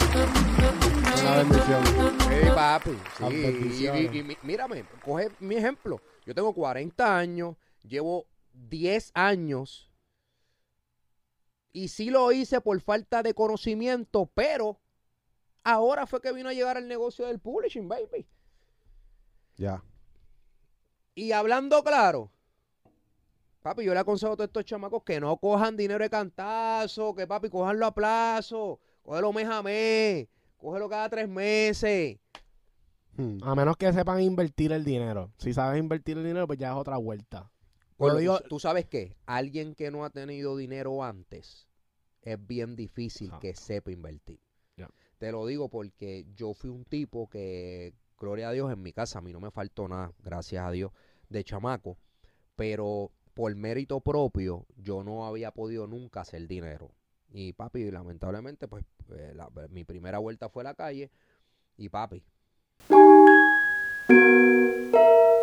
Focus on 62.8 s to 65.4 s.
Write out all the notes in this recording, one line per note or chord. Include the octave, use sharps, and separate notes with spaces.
D#4 G4 G#5 C#6
G#6
B3 F#4 A#4 G#6 D7
A#4 E5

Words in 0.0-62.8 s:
Una bendición. Sí, papi. Sí, y- y- y mírame, coge mi ejemplo. Yo tengo 40 años, llevo 10 años y sí lo hice por falta de conocimiento, pero ahora fue que vino a llegar el negocio del publishing, baby. Ya. Y hablando claro, papi, yo le aconsejo a todos estos chamacos que no cojan dinero de cantazo, que papi, cojanlo a plazo, cógelo mes a mes, cógelo cada tres meses. Hmm. A menos que sepan invertir el dinero. Si sabes invertir el dinero, pues ya es otra vuelta. Digo- ¿Tú sabes qué? Alguien que no ha tenido dinero antes es bien difícil Ajá. que sepa invertir. Te lo digo porque yo fui un tipo que, gloria a Dios, en mi casa a mí no me faltó nada, gracias a Dios, de chamaco. Pero por mérito propio, yo no había podido nunca hacer dinero. Y papi, lamentablemente, pues eh, la- mi primera vuelta fue a la calle. Y papi,